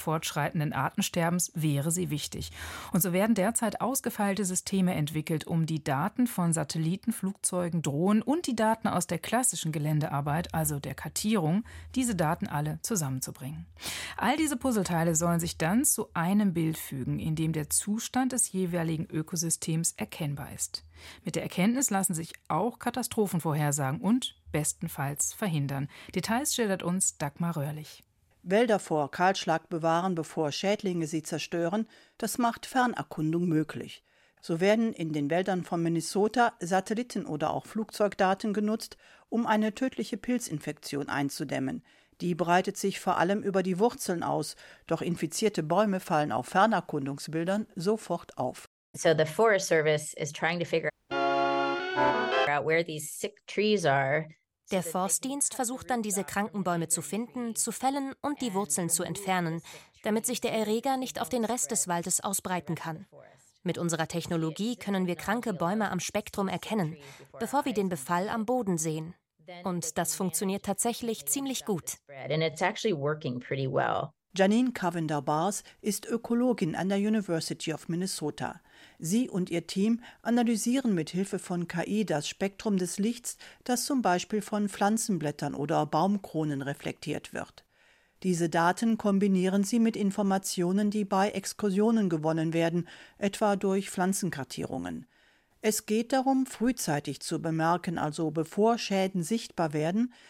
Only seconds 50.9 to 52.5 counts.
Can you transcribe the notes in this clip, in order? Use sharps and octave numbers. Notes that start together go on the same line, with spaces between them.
C#3 C#4 F4
F#4
C3 D4 E4
A3 B3
F4 G4 G#4 C5 E5 G5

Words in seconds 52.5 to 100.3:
Der Forstdienst versucht dann, diese kranken Bäume zu finden, zu fällen und die Wurzeln zu entfernen, damit sich der Erreger nicht auf den Rest des Waldes ausbreiten kann. Mit unserer Technologie können wir kranke Bäume am Spektrum erkennen, bevor wir den Befall am Boden sehen. Und das funktioniert tatsächlich ziemlich gut. Janine Cavender Bars ist Ökologin an der University of Minnesota. Sie und ihr Team analysieren mit Hilfe von KI das Spektrum des Lichts, das zum Beispiel von Pflanzenblättern oder Baumkronen reflektiert wird. Diese Daten kombinieren sie mit Informationen, die bei Exkursionen gewonnen werden, etwa durch Pflanzenkartierungen. Es geht darum, frühzeitig zu bemerken, also bevor Schäden sichtbar werden,